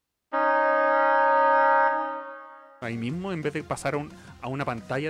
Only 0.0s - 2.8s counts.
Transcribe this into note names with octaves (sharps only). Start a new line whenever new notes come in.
C#4 D#4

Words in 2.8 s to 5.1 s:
ahí mismo en vez de pasar a, un- a una pantalla